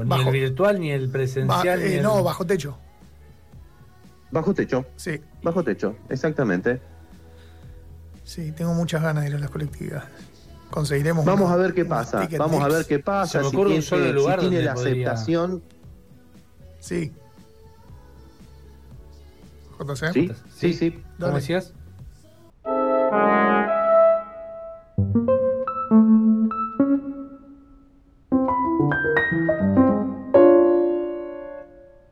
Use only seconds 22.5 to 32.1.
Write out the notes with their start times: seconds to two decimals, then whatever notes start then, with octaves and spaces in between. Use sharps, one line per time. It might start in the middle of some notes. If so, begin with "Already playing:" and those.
22.67 C4 D#4 G#4 A4 E5
23.12 F#2 A2 D3 G#3
23.68 E5
24.98 G2
25.15 A#3
25.28 C5
25.67 E6
25.91 A3
26.51 E6
26.80 C#4
28.32 C4
28.48 B5
28.64 E4
28.79 D3
28.92 G6
29.04 A#4
29.17 A#6
29.31 E3
29.49 D#5
29.60 G2
29.77 C4
29.89 G#3
30.34 D4 F4 C#5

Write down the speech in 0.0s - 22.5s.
Ni el virtual, ni el presencial. Eh, no, bajo techo. Bajo techo. Sí. Bajo techo, exactamente. Sí, tengo muchas ganas de ir a las colectividades. Conseguiremos. Vamos a ver qué pasa. Vamos a ver qué pasa. Si tiene, lugar si tiene la aceptación. Sí. JC. Sí, sí, sí. ¿Cómo decías?